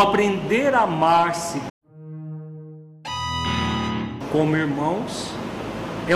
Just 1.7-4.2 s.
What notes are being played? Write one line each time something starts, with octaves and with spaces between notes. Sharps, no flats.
D#3
E2 B2 B5 D#6
A2 F#3